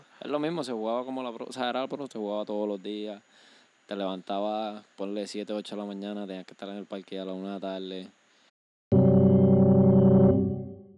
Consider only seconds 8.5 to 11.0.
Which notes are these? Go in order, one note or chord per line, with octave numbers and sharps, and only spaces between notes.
G2 C3 F#3 G3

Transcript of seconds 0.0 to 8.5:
Es lo mismo, se jugaba como la pro, o sea, era la pro, se jugaba todos los días. Te levantabas, ponle 7, 8 de la mañana, tenías que estar en el parque a la 1 de la tarde,